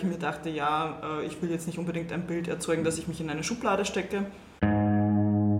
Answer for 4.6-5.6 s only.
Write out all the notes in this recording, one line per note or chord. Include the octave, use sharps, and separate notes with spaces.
G#2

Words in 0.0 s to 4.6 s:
ich mir dachte, ja, äh, ich will jetzt nicht unbedingt ein Bild erzeugen, dass ich mich in eine Schublade stecke.